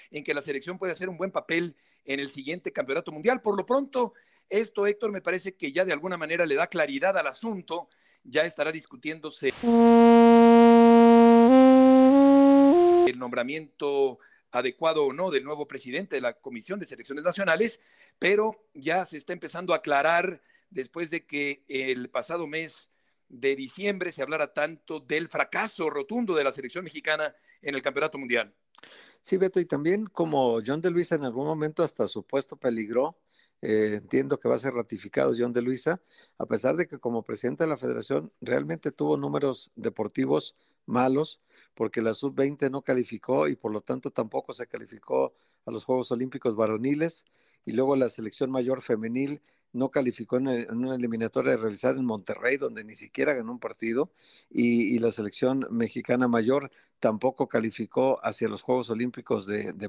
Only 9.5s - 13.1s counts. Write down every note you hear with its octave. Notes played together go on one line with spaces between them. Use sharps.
A#3
C4
C#4
F4